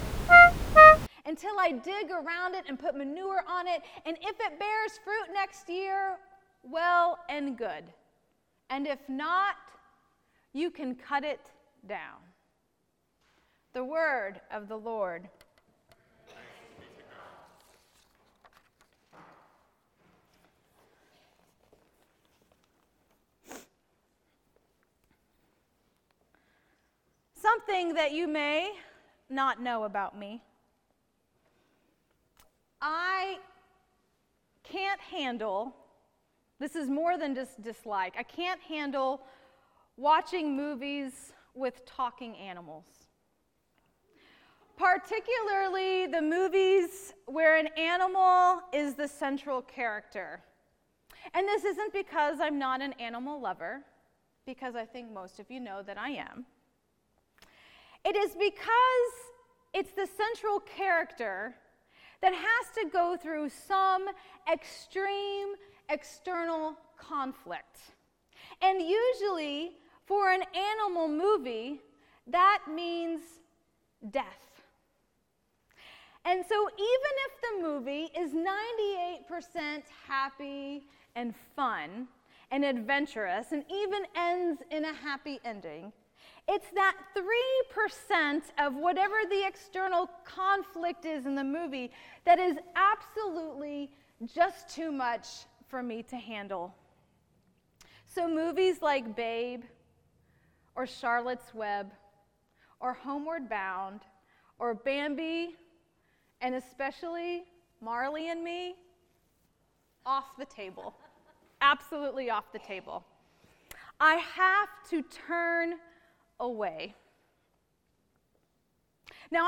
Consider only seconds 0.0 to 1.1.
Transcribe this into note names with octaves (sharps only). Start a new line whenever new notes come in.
F5
D#5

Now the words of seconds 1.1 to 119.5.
until I dig around it and put manure on it. And if it bears fruit next year, well and good. And if not, you can cut it down. The word of the Lord. Something that you may not know about me. I can't handle, this is more than just dislike, I can't handle watching movies with talking animals. Particularly the movies where an animal is the central character. And this isn't because I'm not an animal lover, because I think most of you know that I am. It is because it's the central character that has to go through some extreme external conflict. And usually, for an animal movie, that means death. And so, even if the movie is 98% happy and fun and adventurous and even ends in a happy ending, it's that 3% of whatever the external conflict is in the movie that is absolutely just too much for me to handle. So, movies like Babe or Charlotte's Web or Homeward Bound or Bambi and especially Marley and Me, off the table. Absolutely off the table. I have to turn away. Now,